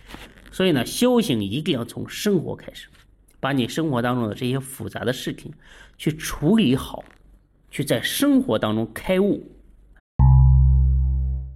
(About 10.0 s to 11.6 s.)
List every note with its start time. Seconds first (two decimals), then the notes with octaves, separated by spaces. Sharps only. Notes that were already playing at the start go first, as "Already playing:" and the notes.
10.19 C2